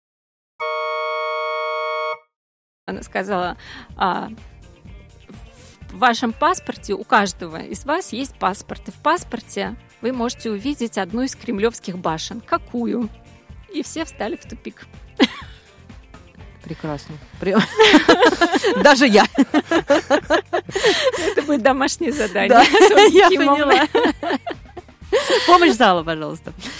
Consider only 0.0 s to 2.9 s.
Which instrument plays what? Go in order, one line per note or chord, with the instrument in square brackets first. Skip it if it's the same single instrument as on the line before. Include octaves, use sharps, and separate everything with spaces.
[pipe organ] A#4 D#5 C#6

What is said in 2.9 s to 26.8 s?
Она сказала, а, в вашем паспорте, у каждого из вас есть паспорт. И в паспорте вы можете увидеть одну из кремлевских башен. Какую? И все встали в тупик. Прекрасно. Даже я. Это будет домашнее задание. Я поняла. Помощь зала, пожалуйста.